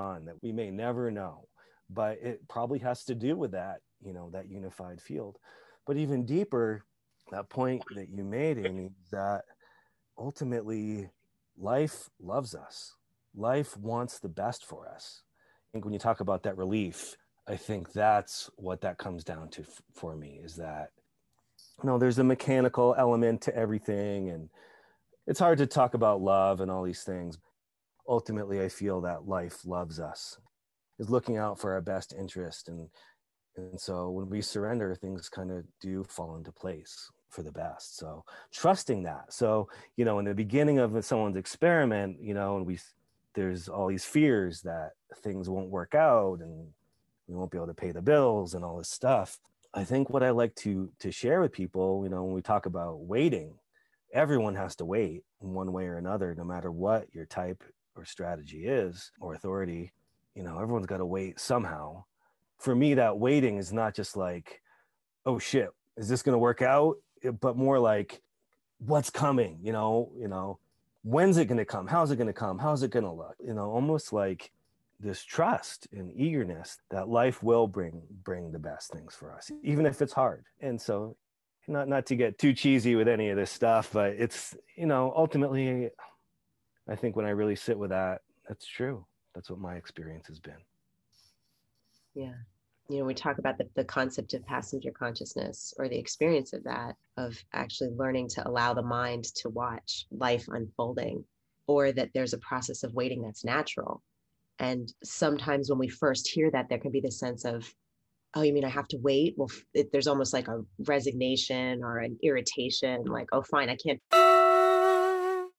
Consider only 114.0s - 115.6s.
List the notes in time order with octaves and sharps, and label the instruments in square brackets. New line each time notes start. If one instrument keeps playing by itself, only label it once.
[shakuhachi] F#4 [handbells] E5 E6